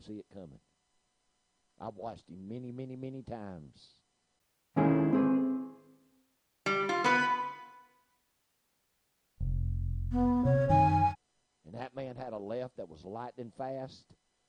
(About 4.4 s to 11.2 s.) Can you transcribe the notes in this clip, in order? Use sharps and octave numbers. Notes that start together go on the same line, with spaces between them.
D#3 G#3 C#4 E4 G#4 A4
C4 G#4 B4
G3
F4
B3 B4 B5
F1
B3
C3 C#5
F#2 D#3 G#5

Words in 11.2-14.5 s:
And that man had a left that was lightning fast,